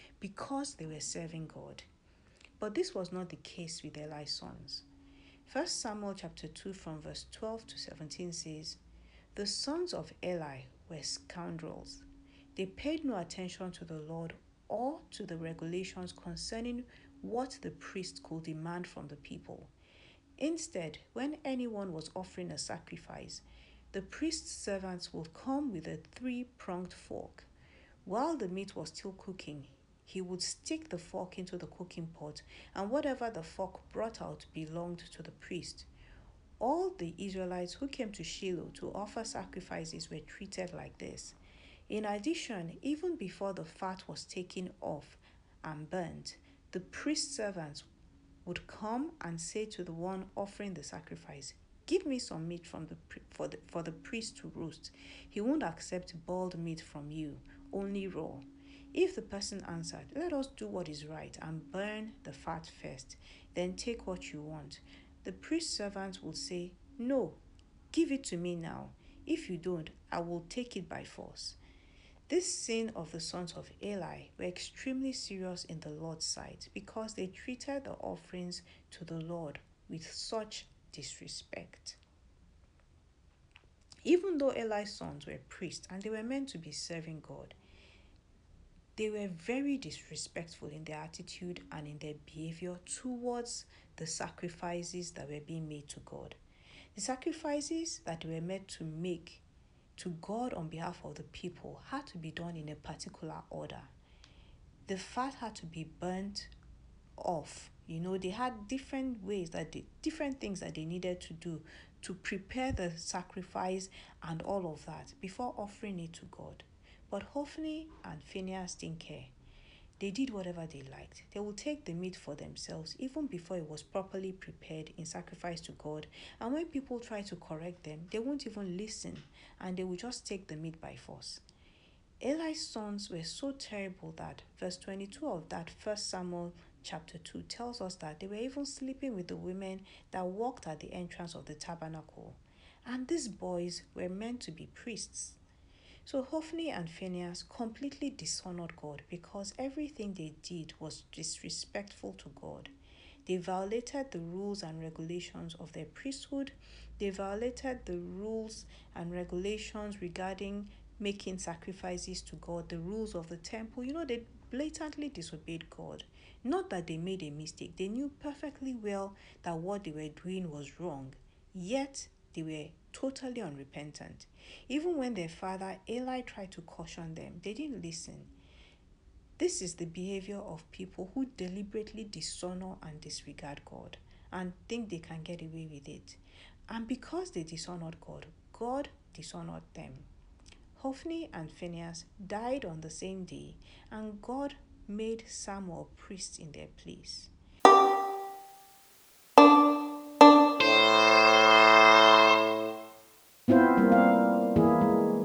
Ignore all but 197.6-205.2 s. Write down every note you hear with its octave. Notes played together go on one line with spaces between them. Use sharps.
G4
D4
D4
A2 C5
B3 C4 E4 F4 C5
G3 A#3 C4
F5
E3 A#3 E4 G#4
G#3